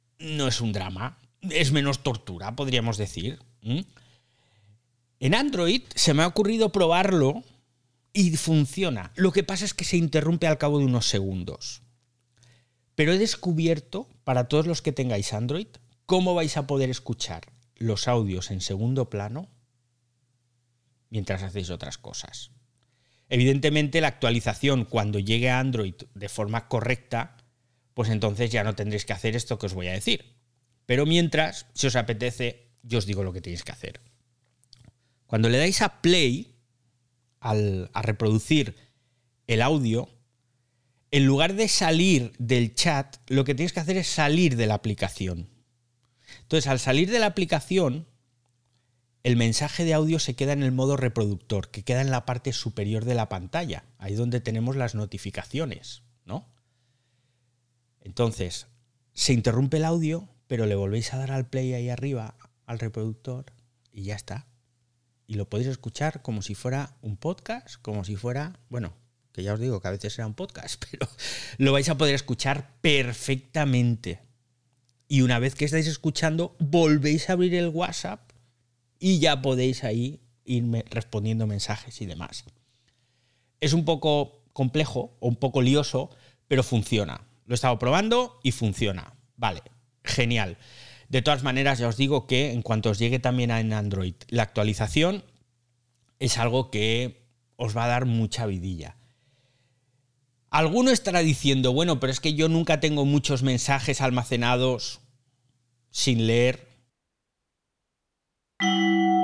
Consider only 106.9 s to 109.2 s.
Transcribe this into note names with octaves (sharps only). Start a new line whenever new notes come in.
G3 E4 F#5